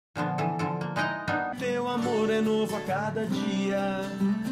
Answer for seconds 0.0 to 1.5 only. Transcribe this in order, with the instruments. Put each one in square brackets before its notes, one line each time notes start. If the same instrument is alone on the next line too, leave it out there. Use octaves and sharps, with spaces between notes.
[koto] A#2 D3 F3 B3
E3 A4
D3 F3 A4
A#3
G#3 D#4 E4 D#5 G5 A#5
G3 A#3 B3 D4 D#4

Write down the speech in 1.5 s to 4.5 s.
teu amor é novo a cada dia.